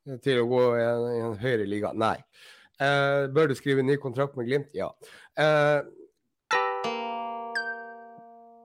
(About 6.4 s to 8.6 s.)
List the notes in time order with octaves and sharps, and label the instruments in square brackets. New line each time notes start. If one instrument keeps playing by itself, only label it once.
[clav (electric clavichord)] G4 B4 A5 [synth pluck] E6 A#6
[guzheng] A#3
[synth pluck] G6